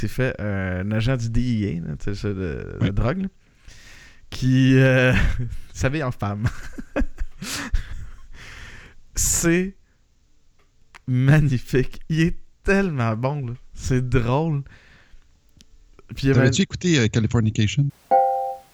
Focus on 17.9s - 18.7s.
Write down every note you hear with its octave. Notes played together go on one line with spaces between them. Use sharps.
C5 F5 G5